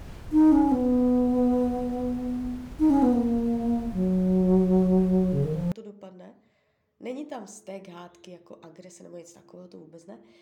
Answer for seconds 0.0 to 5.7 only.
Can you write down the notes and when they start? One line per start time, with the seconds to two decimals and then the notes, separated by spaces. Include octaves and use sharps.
0.32 D#4
0.52 C#4
0.72 B3
2.79 D#4
2.90 C#4
3.02 B3
3.13 A#3
3.93 F#3
5.33 C#3
5.44 D#3
5.54 F3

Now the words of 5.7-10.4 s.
to dopadne, není tam stek, hádky, jako agrese nebo něco takového, to vůbec ne,